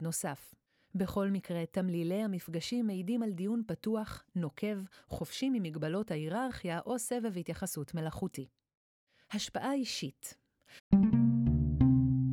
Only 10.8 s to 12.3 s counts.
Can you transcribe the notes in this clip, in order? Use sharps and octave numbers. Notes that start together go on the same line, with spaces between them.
G3
A3
C3 A#3
D2
C3 C4